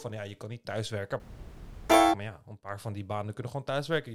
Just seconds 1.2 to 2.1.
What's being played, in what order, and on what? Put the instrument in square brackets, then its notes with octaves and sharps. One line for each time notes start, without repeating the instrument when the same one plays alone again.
[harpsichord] E4 A4 C#5 [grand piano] E5 F5 G5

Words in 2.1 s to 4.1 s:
Maar ja, een paar van die banen kunnen gewoon thuiswerken.